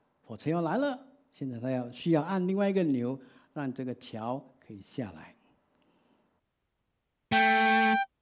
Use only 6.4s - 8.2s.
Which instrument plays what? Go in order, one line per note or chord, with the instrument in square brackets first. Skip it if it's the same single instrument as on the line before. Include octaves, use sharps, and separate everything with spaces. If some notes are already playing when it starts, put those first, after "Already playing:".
[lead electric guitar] A3 [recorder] G5